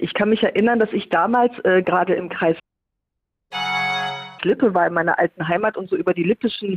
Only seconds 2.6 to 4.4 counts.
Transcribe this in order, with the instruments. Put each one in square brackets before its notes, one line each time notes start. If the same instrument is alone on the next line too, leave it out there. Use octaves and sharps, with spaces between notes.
[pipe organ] C#3 F#3 G#5 [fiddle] F#5